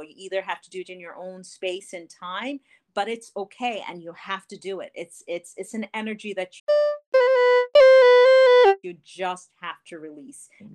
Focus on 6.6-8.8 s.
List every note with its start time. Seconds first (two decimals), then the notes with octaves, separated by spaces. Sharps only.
6.69 D5
7.14 C5
7.21 B4
7.28 C5
7.36 B4
7.75 D5
7.81 C5
8.02 B4
8.25 C5
8.47 B4
8.65 G4